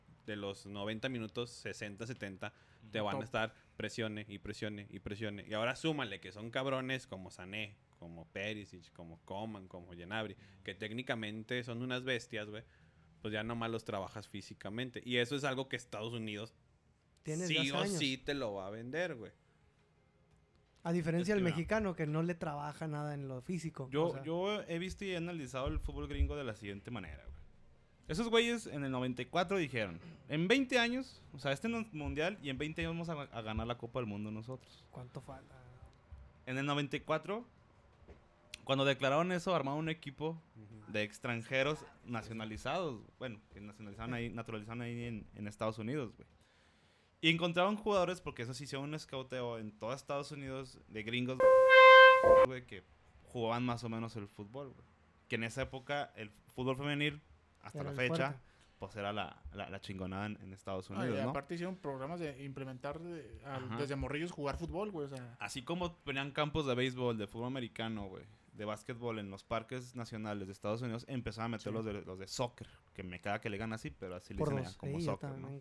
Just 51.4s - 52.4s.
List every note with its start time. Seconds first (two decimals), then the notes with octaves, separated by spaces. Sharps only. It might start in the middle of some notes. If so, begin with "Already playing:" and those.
Already playing: C5
51.69 C5
52.24 C5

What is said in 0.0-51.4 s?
de los 90 minutos, 60, 70, te van a Top. estar presione y presione y presione. Y ahora súmale que son cabrones como Sané, como Perisic, como Coman, como Genabri, que técnicamente son unas bestias, güey. Pues ya nomás los trabajas físicamente. Y eso es algo que Estados Unidos sí o años. sí te lo va a vender, güey. A diferencia del mexicano, que no le trabaja nada en lo físico. Yo, O sea, yo he visto y he analizado el fútbol gringo de la siguiente manera, güey. Esos güeyes en el 94 dijeron, en 20 años, o sea, este no es mundial y en 20 años vamos a, a ganar la Copa del Mundo nosotros. ¿Cuánto falta? En el 94, cuando declararon eso, armaron un equipo de extranjeros nacionalizados, bueno, que nacionalizaron ahí, naturalizaron ahí en, en Estados Unidos, güey. Y encontraron jugadores, porque eso sí hicieron un escauteo en todos Estados Unidos de gringos,